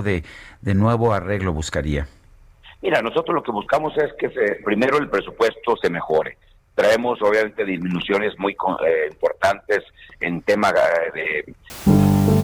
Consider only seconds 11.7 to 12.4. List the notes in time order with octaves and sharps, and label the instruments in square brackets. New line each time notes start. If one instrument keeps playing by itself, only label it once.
[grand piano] G1 G2 D3 G3
D3 A3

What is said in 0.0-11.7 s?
de, de nuevo arreglo buscaría? Mira, nosotros lo que buscamos es que se, primero el presupuesto se mejore. Traemos obviamente disminuciones muy eh, importantes en tema eh, de,